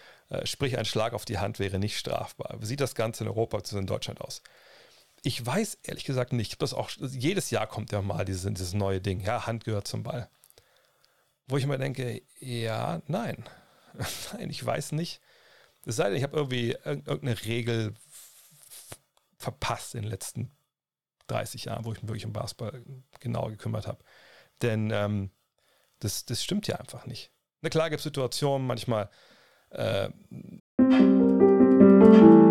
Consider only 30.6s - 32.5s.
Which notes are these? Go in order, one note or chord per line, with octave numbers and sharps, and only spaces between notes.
C4
G3
A#4
G4
C4
G3
A3
E3